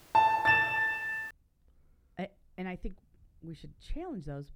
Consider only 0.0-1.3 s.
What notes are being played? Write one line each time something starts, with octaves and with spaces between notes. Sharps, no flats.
A5
A6 E7